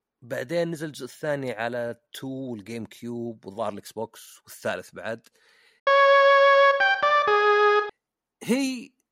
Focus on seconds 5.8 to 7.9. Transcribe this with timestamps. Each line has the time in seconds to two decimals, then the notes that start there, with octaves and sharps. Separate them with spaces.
5.87 C#5
6.80 G5
7.03 D5
7.27 G#4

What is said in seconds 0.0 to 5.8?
بعدين نزل الجزء الثاني على 2 والجيم كيوب والظاهر الاكس بوكس والثالث بعد.